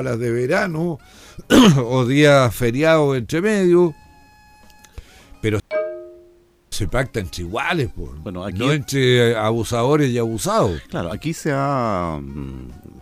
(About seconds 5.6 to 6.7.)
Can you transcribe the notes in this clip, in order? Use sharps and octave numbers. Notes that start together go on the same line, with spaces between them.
F4 A4 D#5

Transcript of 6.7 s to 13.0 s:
se pacta entre iguales, bueno, aquí, no entre abusadores y abusados. Claro, aquí se ha, mm,